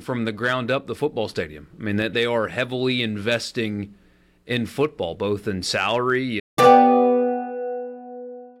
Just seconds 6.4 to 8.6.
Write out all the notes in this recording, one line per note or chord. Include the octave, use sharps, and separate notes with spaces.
B3 G4 D5